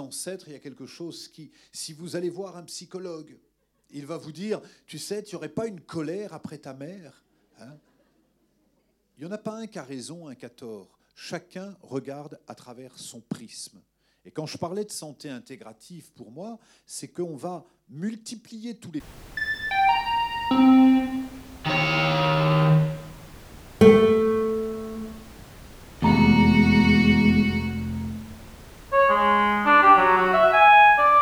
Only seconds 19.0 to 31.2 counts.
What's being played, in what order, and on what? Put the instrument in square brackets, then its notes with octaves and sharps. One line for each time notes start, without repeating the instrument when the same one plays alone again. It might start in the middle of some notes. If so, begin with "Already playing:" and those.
[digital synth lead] A6
G5
A#5
C4
[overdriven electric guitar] D#3 C#5
[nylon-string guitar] A3
[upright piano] F1 A#5 [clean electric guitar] E2 [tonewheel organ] G#3 [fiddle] F#4
[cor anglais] C#5
G#3
D4
G4
F#3
F#4
E5
G#5
D5